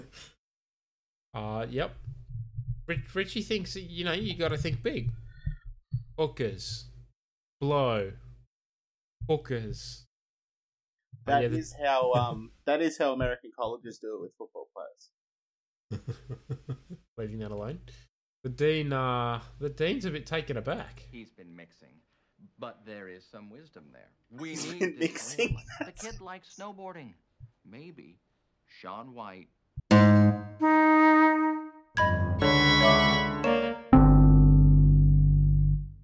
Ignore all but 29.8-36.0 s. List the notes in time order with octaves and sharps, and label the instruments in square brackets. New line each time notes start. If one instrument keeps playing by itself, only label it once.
[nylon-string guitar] G#2
[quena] D#4
[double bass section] G1 F2 [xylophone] D#5 B5 G#6
[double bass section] C#2 G#3 [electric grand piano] D3 [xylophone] C#5 [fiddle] B5 C#6
[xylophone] C#5 E5 D6
[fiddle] A#3 [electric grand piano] C#5 D5 [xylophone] E7
[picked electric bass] G1 D3 C4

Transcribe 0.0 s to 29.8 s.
uh, yep. Rich, Richie thinks you know you got to think big. Hookers, blow, hookers. That yeah, is how um that is how American colleges do it with football players. leaving that alone. The dean, uh, the dean's a bit taken aback. He's been mixing, but there is some wisdom there. We He's need been mixing. The kid likes snowboarding. Maybe Shaun White